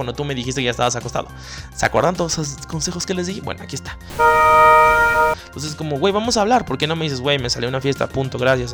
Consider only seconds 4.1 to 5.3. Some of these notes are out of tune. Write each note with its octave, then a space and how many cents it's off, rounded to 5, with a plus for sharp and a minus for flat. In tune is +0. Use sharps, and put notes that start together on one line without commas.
A#4 +10 D#5 +0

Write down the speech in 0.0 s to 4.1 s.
cuando tú me dijiste que ya estabas acostado. ¿Se acuerdan todos esos consejos que les di? Bueno, aquí está.